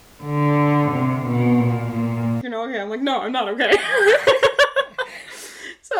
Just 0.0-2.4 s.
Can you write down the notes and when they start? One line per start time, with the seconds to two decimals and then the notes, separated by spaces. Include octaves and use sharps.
0.24 D3
0.92 C3
1.26 B2
1.60 A#2
1.93 A#2